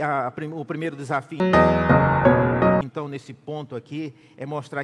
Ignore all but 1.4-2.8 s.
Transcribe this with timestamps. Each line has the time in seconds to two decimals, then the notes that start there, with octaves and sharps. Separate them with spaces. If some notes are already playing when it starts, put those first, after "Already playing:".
Already playing: F#3
1.53 E2 D#5
1.89 F#1 D#5
2.25 B2 C#5
2.62 F#3 D#5